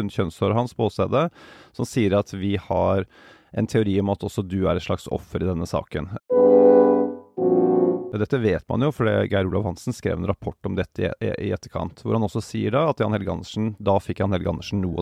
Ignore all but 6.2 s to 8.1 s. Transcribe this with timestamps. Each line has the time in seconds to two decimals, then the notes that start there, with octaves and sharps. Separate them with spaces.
6.31 G2 B3 G#4 B4
7.38 G2 A#2 F3 C4 F#4